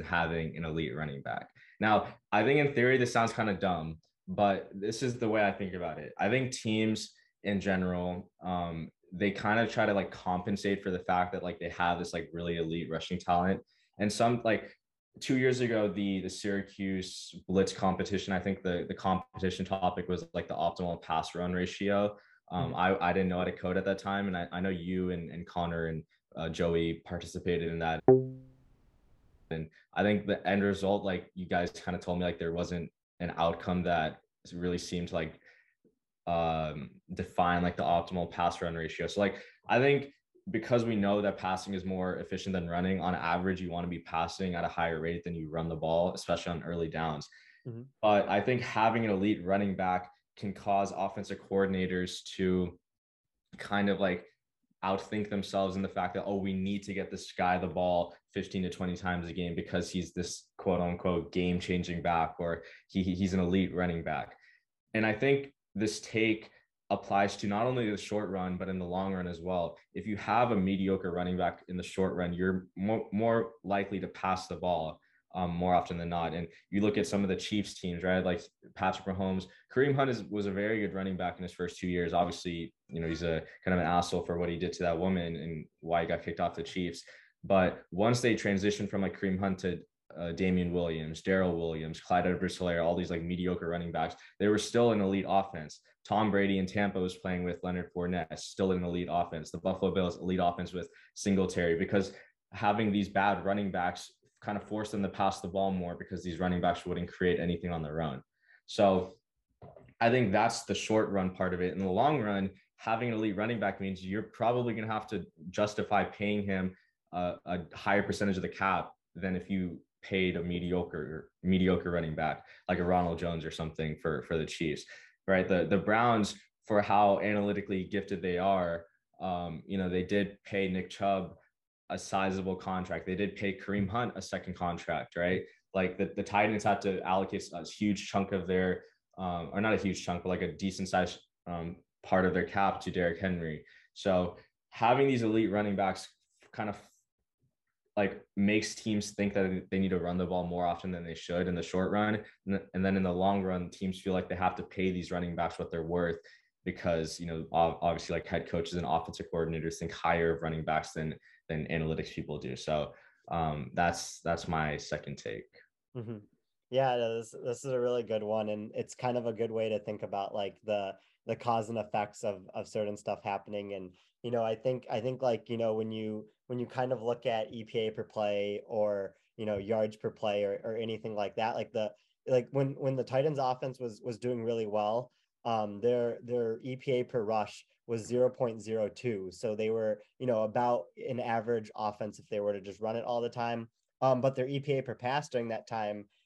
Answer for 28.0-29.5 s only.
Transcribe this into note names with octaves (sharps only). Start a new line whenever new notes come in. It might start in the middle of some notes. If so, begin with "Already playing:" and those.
C3